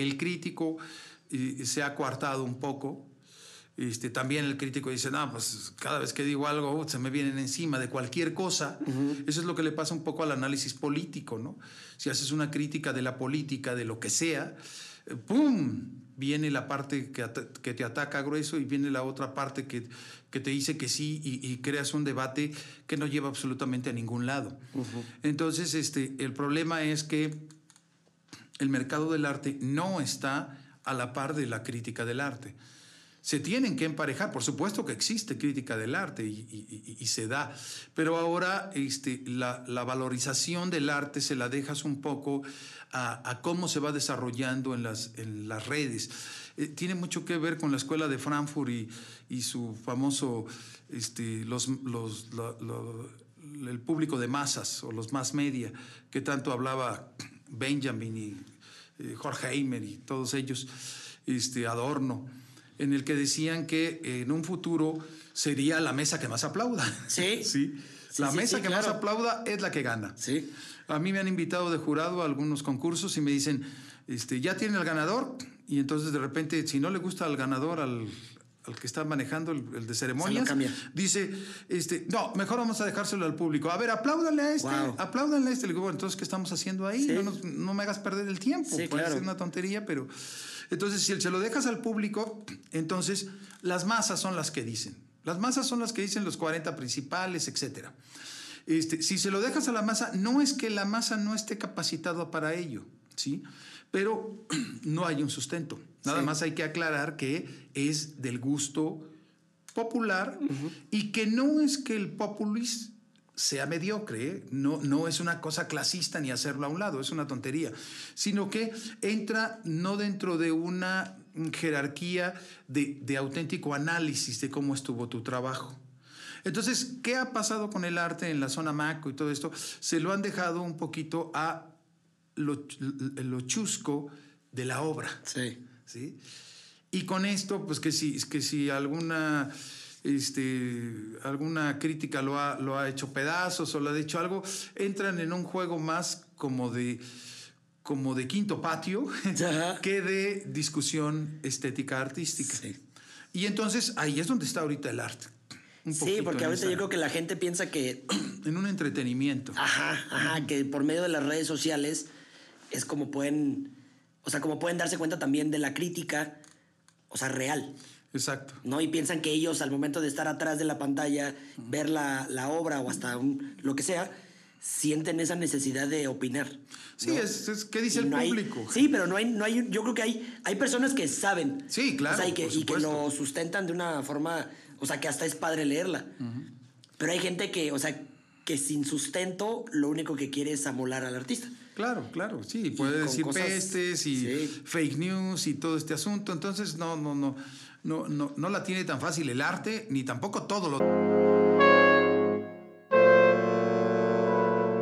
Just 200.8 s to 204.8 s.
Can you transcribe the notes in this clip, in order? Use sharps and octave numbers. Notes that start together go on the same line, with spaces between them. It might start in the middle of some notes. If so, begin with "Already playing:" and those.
Already playing: G#2 F3 G#3 C4
C#5
A#2 F#3 A3 C5
B4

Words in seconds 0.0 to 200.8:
el crítico eh, se ha coartado un poco. Este, también el crítico dice, no, pues cada vez que digo algo uh, se me vienen encima de cualquier cosa. Eso es lo que le pasa un poco al análisis político, ¿no? Si haces una crítica de la política, de lo que sea, ¡pum! Viene la parte que, te ataca grueso y viene la otra parte que, que te dice que sí y, y creas un debate que no lleva absolutamente a ningún lado. Entonces, este, el problema es que el mercado del arte no está a la par de la crítica del arte. Se tienen que emparejar, por supuesto que existe crítica del arte y, se da, pero ahora este, la, valorización del arte se la dejas un poco a, cómo se va desarrollando en las, en las redes. Eh, tiene mucho que ver con la escuela de Frankfurt y, su famoso, este, los, los, el público de masas o los más media, que tanto hablaba Benjamin y eh, Horkheimer y todos ellos, este, Adorno, en el que decían que en un futuro sería la mesa que más aplauda. Sí. sí. Sí, La sí, mesa sí, que más claro. aplauda es la que gana. Sí. A mí me han invitado de jurado a algunos concursos y me dicen, este, ya tiene el ganador, y entonces de repente, si no le gusta al ganador, al, al que está manejando el, el de ceremonias, dice, este, no, mejor vamos a dejárselo al público. A ver, apláudanle a este, Wow. apláudanle a este. Le digo, bueno, entonces, ¿qué estamos haciendo ahí? No, nos- no me hagas perder el tiempo. Sí, Puede claro. ser una tontería, pero... Entonces, si se lo dejas al público, entonces las masas son las que dicen. Las masas son las que dicen los 40 principales, etcétera. Este, si se lo dejas a la masa, no es que la masa no esté capacitada para ello, ¿sí? Pero no hay un sustento. Nada Sí. más hay que aclarar que es del gusto popular y que no es que el populis sea mediocre, ¿eh? no, no es una cosa clasista ni hacerlo a un lado, es una tontería, sino que entra no dentro de una jerarquía de, de auténtico análisis de cómo estuvo tu trabajo. Entonces, ¿qué ha pasado con el arte en la zona Maco y todo esto? Se lo han dejado un poquito a lo, lo chusco de la obra. Sí. ¿sí? Y con esto, pues que si, que si alguna, este, alguna crítica lo ha, lo ha hecho pedazos o lo ha dicho algo, entran en un juego más como de, como de quinto patio Ajá. que de discusión estética artística. Sí. Y entonces ahí es donde está ahorita el arte. Un Sí, porque ahorita esa- yo creo que la gente piensa que, En un entretenimiento. ajá, ajá, que por medio de las redes sociales es como pueden, o sea, como pueden darse cuenta también de la crítica, o sea, real. Exacto. ¿no? Y piensan que ellos, al momento de estar atrás de la pantalla, ver la, la obra o hasta un- lo que sea, sienten esa necesidad de opinar. Sí, es, ¿qué dice el público? sí, pero no hay, no hay, yo creo que hay, hay personas que saben. Sí, claro. O sea, y, que, y que lo sustentan de una forma, o sea, que hasta es padre leerla. Pero hay gente que, o sea, que sin sustento lo único que quiere es amolar al artista. Claro, claro, sí, puede decir pestes y fake news y todo este asunto, entonces no, no, no, no, no, no la tiene tan fácil el arte, ni tampoco todo lo